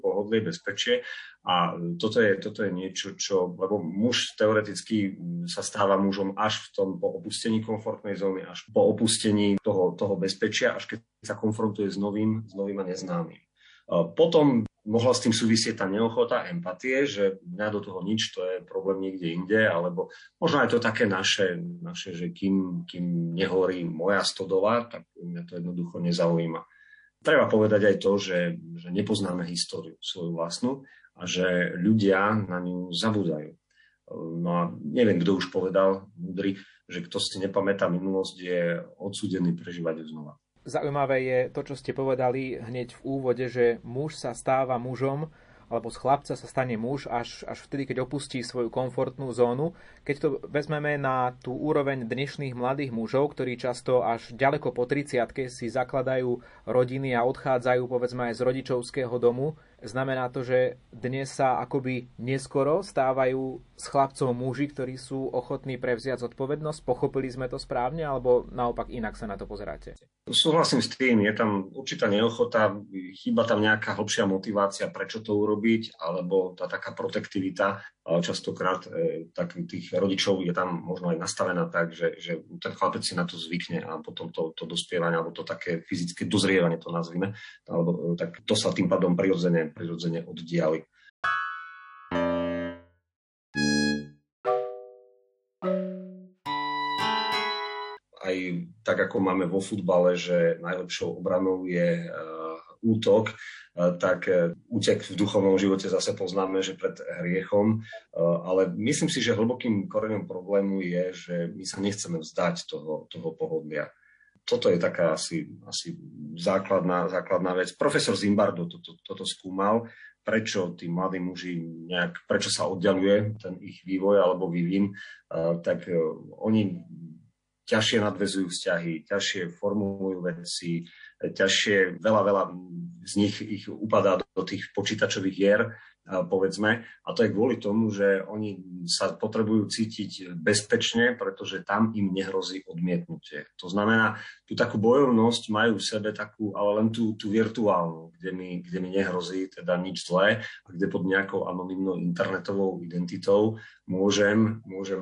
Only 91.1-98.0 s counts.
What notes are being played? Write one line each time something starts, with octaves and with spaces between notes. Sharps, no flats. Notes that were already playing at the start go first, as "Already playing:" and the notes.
C#6 D#6 E6 F#6 G#6
F2 D5
D2 G#5
G4 B4 D#5 F#5 D6
F#3 F#4 C#5 D5
D3 B5
G#3 A3 G4
F#4 G#4 E5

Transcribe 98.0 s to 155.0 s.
Aj tak, ako máme vo futbale, že najlepšou obranou je uh, útok, uh, tak uh, útek v duchovnom živote zase poznáme, že pred hriechom. Ale myslím si, že hlbokým koreňom problému je, že my sa nechceme vzdať toho, toho pohodlia toto je taká asi, asi základná, základná vec. Profesor Zimbardo toto, toto skúmal prečo tí mladí muži nejak, prečo sa oddialuje ten ich vývoj alebo vývin, tak oni ťažšie nadvezujú vzťahy, ťažšie formulujú veci, ťažšie, veľa, veľa z nich ich upadá do tých počítačových hier, povedzme. A to je kvôli tomu, že oni sa potrebujú cítiť bezpečne, pretože tam im nehrozí odmietnutie. To znamená, tú takú bojovnosť majú v sebe takú, ale len tú, tú virtuálnu, kde mi, kde mi nehrozí teda nič zlé a kde pod nejakou anonimnou internetovou identitou môžem, môžem